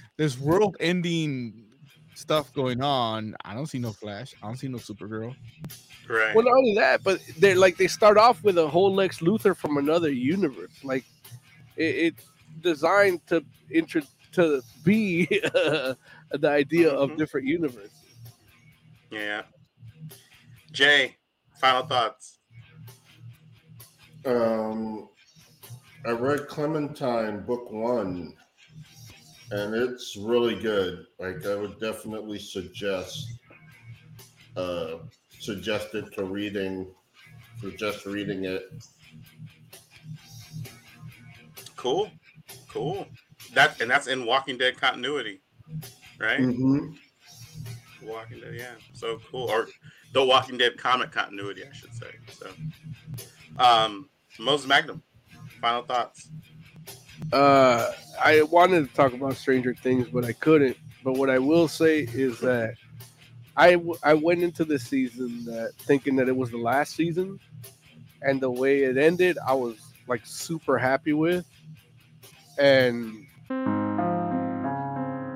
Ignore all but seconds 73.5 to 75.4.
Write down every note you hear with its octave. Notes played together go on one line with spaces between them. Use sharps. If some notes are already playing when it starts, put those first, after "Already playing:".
Already playing: C4
G#2
F3
C4
C#3
C4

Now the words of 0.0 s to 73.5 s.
there's world-ending stuff going on. I don't see no Flash. I don't see no Supergirl. right. Well, not only that, but they're like they start off with a whole Lex Luthor from another universe. Like it, it's designed to intro to be the idea of Mhm. different universes. yeah. Jay, final thoughts. Um, I read Clementine book one, and it's really good. Like I would definitely suggest uh, suggest it to reading, for just reading it. Cool. Cool. That and that's in Walking Dead continuity, right? Mhm. Walking Dead, yeah. So cool. Or the Walking Dead comic continuity, I should say. So, um, Moses Magnum, final thoughts. Uh, I wanted to talk about Stranger Things, but I couldn't. But what I will say is that I w- I went into this season that thinking that it was the last season, and the way it ended, I was like super happy with. And